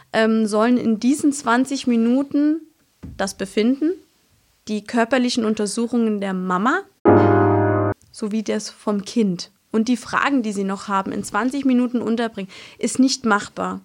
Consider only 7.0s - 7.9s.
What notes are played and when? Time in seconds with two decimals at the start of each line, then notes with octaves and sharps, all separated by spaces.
7.05 G#2 G3 D4 F4 G#4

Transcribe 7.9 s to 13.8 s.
sowie das vom Kind und die Fragen, die sie noch haben, in 20 Minuten unterbringen, ist nicht machbar.